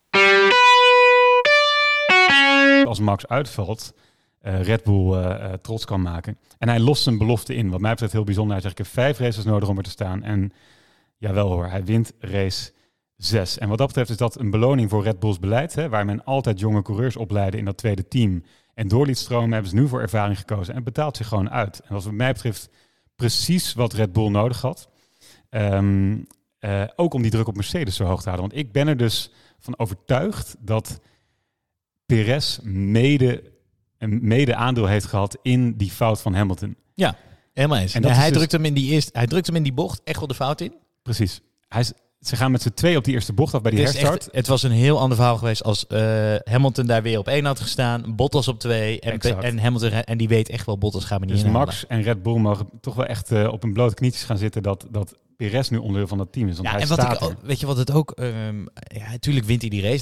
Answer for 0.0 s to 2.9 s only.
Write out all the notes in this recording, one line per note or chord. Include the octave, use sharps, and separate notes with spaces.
G3
B4
D5
F#4
C#4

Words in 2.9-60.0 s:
als Max uitvalt, eh, Red Bull eh, eh, trots kan maken. En hij lost zijn belofte in. Wat mij betreft heel bijzonder. Hij zegt, ik heb vijf races nodig om er te staan. En jawel hoor, hij wint race 6. En wat dat betreft is dat een beloning voor Red Bulls beleid. Hè, waar men altijd jonge coureurs opleidde in dat tweede team. En door liet stromen hebben ze nu voor ervaring gekozen. En betaalt zich gewoon uit. En wat mij betreft precies wat Red Bull nodig had. Ehm, eh, ook om die druk op Mercedes zo hoog te houden. Want ik ben er dus van overtuigd dat Perez mede, een mede aandeel heeft gehad in die fout van Hamilton. Ja, helemaal eens. En hij, dus- drukt hem in die eerste, hij drukt hem in die bocht echt wel de fout in. Precies. Hij is, ze gaan met z'n twee op die eerste bocht af bij die Het, herstart. echt, het was een heel ander verhaal geweest als eh, Hamilton daar weer op één had gestaan. Bottas op twee. En, en Hamilton en die weet echt wel, Bottas gaat me niet Dus. Max en Red Bull mogen toch wel echt eh, op hun blote knietjes gaan zitten dat, dat Perez nu onderdeel van dat team is. Want Ja, hij en wat staat ik, ook- weet je wat het ook... ehm, ja, natuurlijk wint hij die race.